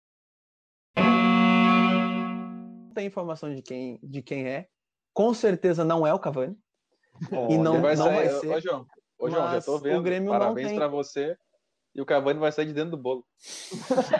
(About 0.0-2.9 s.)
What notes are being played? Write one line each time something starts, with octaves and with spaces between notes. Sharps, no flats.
F#3 A#3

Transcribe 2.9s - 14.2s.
tem informação de quem, de quem é. Com certeza não é o Cavani. Oh, e não vai, não sair, vai ser. Ô, João, ô, João já tô vendo. O Grêmio Parabéns para você. E o Cavani vai sair de dentro do bolo.